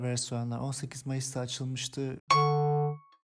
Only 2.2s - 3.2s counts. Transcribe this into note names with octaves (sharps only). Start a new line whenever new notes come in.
D3 C#6